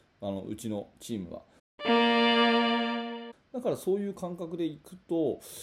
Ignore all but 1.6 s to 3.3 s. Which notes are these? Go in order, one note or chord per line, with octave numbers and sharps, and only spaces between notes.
A#3 D5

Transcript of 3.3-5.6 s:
だからそういう感覚でいくと